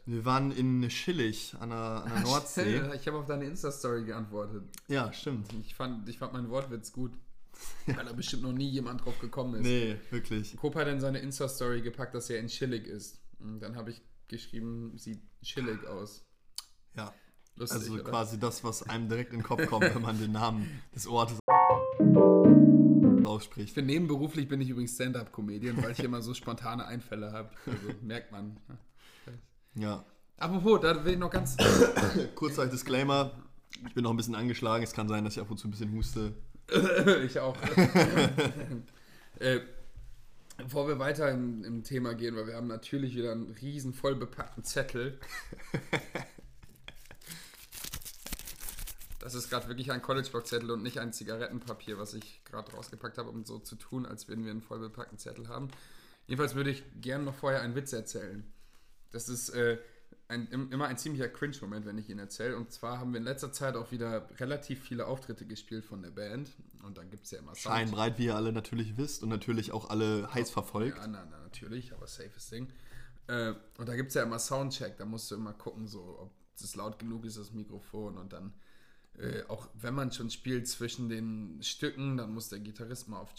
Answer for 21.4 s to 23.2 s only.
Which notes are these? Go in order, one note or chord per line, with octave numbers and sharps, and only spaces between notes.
C5 F#5 A5 A#5 C#6
C5
C#3 F3 G#3 D#4
F#3 D#4 G4 A4 B4 D5
D3 G#3 A#3 C4 D4 D#4
G3 A3 B3 C4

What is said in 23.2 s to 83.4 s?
ausspricht. Für nebenberuflich bin ich übrigens Stand-Up-Comedian, weil ich immer so spontane Einfälle habe. Also merkt man. Ja. Apropos, da will ich noch ganz. Kurzer Disclaimer: Ich bin noch ein bisschen angeschlagen. Es kann sein, dass ich ab und zu ein bisschen huste. ich auch. äh, bevor wir weiter im, im, Thema gehen, weil wir haben natürlich wieder einen riesen voll bepackten Zettel. Das ist gerade wirklich ein College-Block-Zettel und nicht ein Zigarettenpapier, was ich gerade rausgepackt habe, um so zu tun, als würden wir einen voll bepackten Zettel haben. Jedenfalls würde ich gerne noch vorher einen Witz erzählen. Das ist. Äh, ein, immer ein ziemlicher Cringe-Moment, wenn ich ihn erzähle. Und zwar haben wir in letzter Zeit auch wieder relativ viele Auftritte gespielt von der Band. Und dann gibt es ja immer Sound. Scheinbreit, wie ihr alle natürlich wisst und natürlich auch alle heiß verfolgt. Ja, na, na, natürlich, aber safes Ding. Äh, und da gibt es ja immer Soundcheck. Da musst du immer gucken, so, ob es laut genug ist, das Mikrofon. Und dann äh, auch wenn man schon spielt zwischen den Stücken, dann muss der Gitarrist mal oft